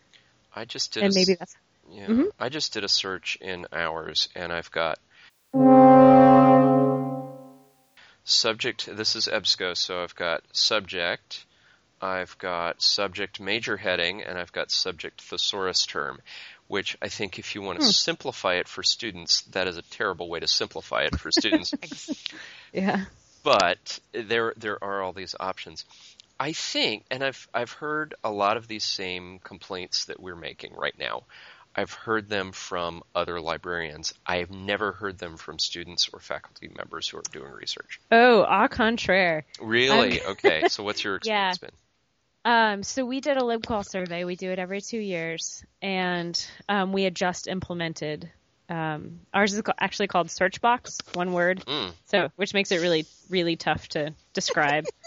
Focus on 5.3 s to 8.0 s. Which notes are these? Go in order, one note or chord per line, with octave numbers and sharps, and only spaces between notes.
C#3 C4